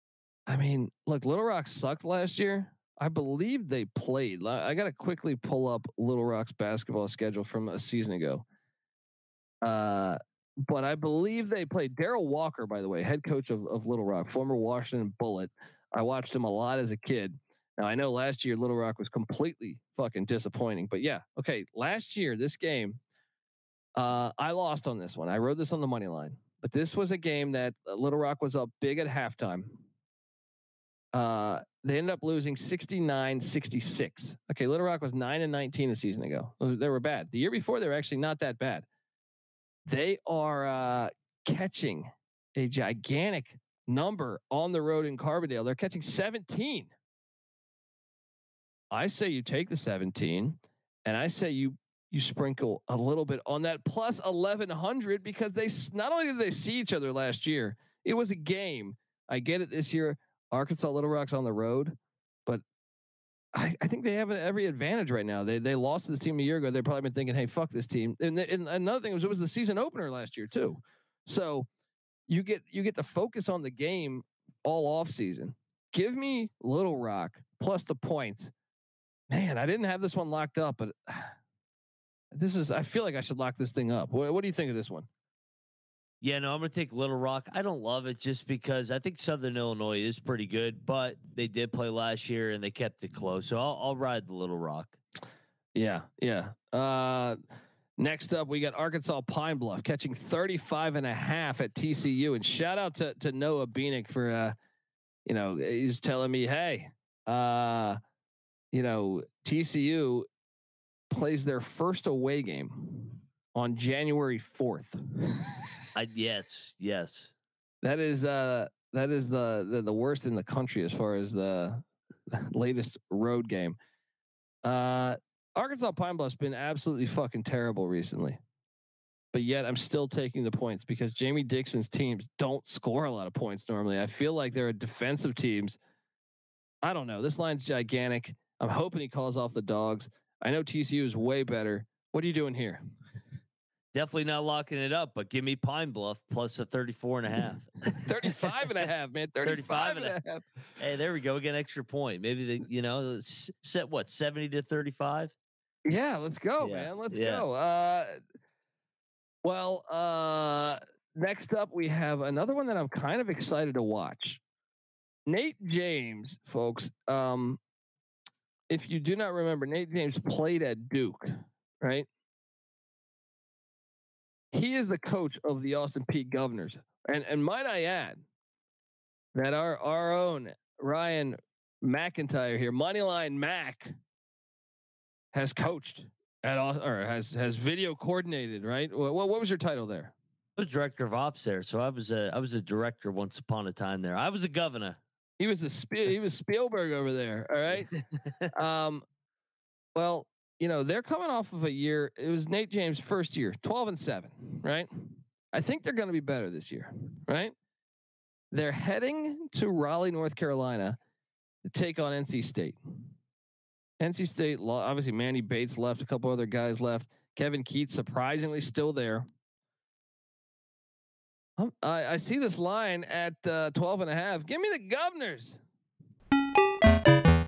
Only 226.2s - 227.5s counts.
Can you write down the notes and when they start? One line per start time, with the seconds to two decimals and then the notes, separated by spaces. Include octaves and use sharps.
226.32 C#4
226.55 G4 G#5
226.82 E2 A3 E5
227.05 C#3 E4 D5
227.25 E2 E3